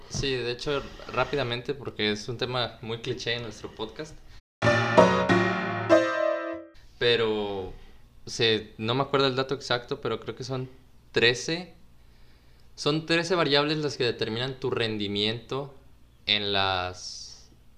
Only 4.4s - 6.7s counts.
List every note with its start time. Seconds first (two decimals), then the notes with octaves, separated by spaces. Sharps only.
4.62 A1 A#2 D5
4.97 F1 F#3 B4 C#5 D#5 A#5
5.29 A1 F#3 F4 A#6
5.89 E4 C5 D5 D#5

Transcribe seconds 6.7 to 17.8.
pero se, no me acuerdo el dato exacto, pero creo que son 13, son 13 variables las que determinan tu rendimiento en las...